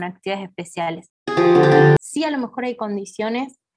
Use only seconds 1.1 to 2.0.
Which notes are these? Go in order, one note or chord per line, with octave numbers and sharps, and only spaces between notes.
G#4
F3 G4
D3
G4
D3